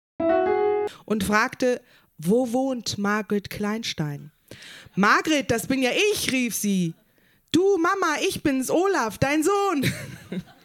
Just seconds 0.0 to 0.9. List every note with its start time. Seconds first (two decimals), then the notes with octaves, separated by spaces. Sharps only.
0.20 E4
0.29 F#4
0.46 G#4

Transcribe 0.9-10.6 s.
und fragte, wo wohnt Margret Kleinstein? Margret, das bin ja ich, rief sie. Du, Mama, ich bin's, Olaf, dein Sohn.